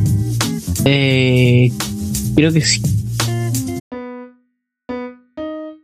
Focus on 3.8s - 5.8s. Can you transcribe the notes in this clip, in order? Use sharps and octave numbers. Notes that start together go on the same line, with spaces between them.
B3
B3
D#4